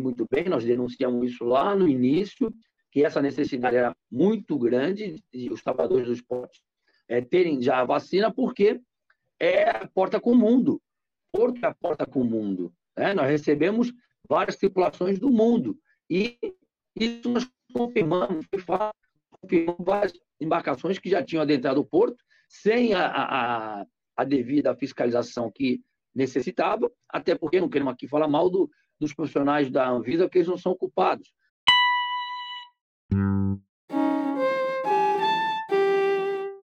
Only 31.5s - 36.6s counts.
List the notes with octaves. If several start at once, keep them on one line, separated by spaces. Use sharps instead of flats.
B5
G2
C#4 D#4
C5
G4 G#5
A5
G4